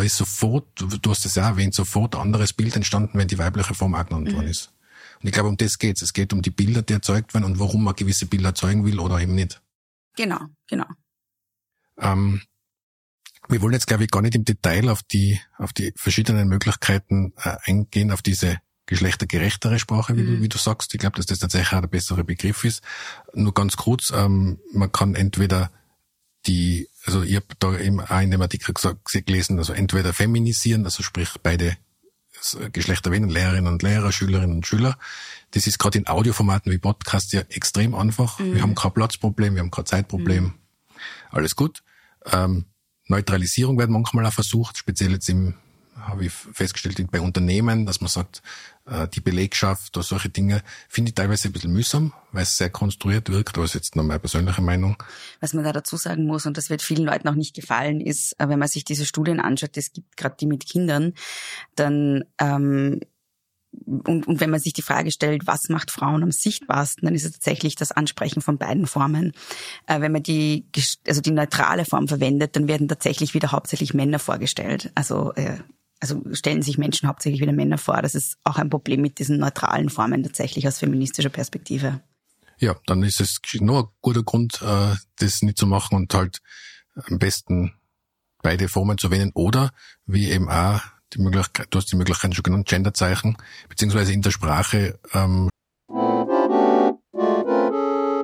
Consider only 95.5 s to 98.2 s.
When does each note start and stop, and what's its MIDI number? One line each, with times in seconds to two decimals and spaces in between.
95.91 96.22 46
95.91 96.22 57
95.91 96.22 59
95.91 96.22 60
95.91 96.22 64
96.27 96.45 61
96.27 96.45 62
96.27 96.45 64
96.27 96.45 65
96.27 96.45 67
96.27 96.45 72
96.46 96.88 57
96.46 96.88 59
96.46 96.88 61
96.46 96.88 62
96.46 96.88 66
96.46 96.88 67
97.16 97.41 56
97.16 97.41 57
97.16 97.41 65
97.16 97.41 66
97.16 97.41 74
97.45 97.68 57
97.45 97.68 60
97.45 97.68 61
97.45 97.68 65
97.45 97.68 70
97.45 97.68 71
97.69 98.21 61
97.69 98.21 68
97.69 98.21 69